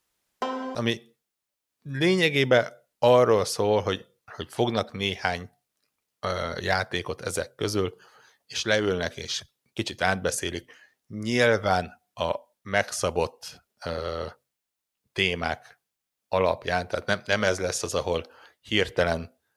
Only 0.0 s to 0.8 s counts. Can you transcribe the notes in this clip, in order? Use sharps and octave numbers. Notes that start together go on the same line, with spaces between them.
C4